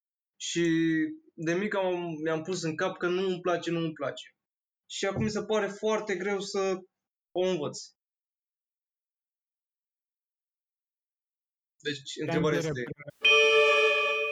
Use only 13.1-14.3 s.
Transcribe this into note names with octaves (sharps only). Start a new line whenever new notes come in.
A4 D5 D#7 G7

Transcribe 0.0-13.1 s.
și de mic am, mi-am pus în cap că nu îmi place, nu îmi place. Și acum mi se pare foarte greu să o învăț. Deci, întrebarea este...